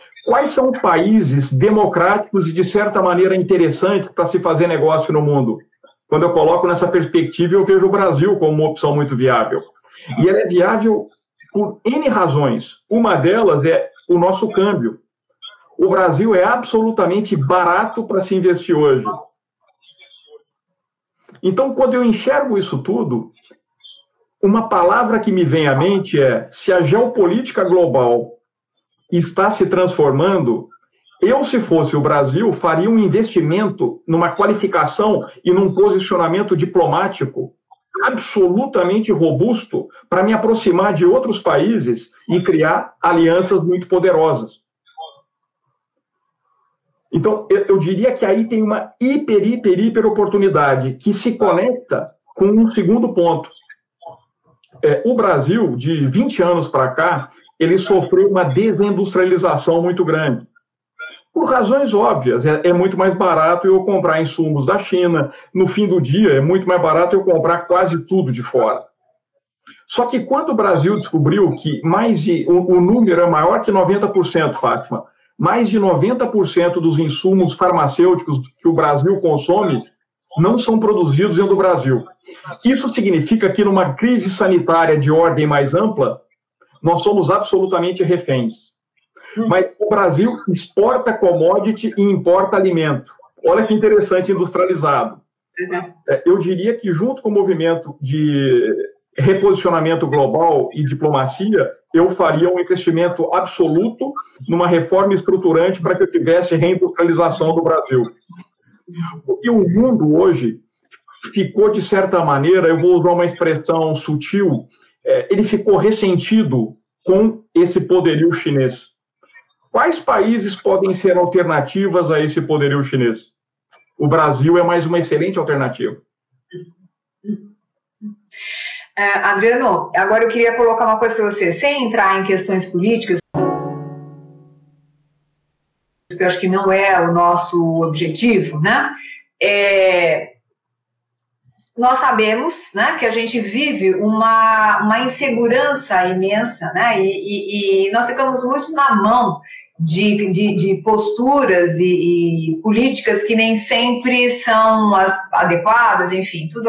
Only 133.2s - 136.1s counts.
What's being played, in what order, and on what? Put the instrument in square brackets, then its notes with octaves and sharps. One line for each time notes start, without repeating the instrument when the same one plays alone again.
[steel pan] D3 E3 C#4 F#4